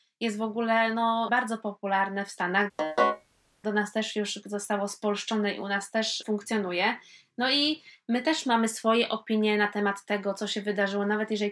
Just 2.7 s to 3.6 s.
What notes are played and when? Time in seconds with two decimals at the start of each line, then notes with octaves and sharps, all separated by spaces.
2.79 D#3
2.98 G#3 C#4 F#4 B4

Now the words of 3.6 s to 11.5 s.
Do nas też już zostało spolszczone i u nas też funkcjonuje. No i my też mamy swoje opinie na temat tego, co się wydarzyło, nawet jeżeli